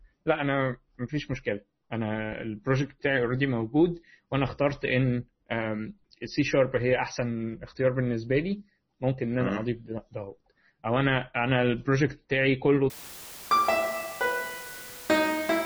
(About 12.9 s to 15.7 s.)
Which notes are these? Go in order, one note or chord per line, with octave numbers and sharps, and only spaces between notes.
D6
E5
B4
D#4
E4